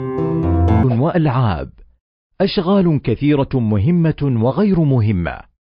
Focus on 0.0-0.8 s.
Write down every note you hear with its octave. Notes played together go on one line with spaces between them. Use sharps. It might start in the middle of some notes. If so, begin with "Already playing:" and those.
Already playing: C3
E3
F2
A2